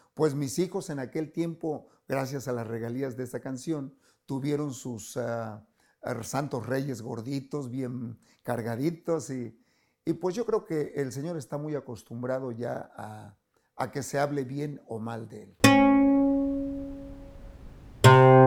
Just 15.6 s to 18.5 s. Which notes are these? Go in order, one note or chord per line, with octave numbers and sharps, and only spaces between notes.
C#4
C3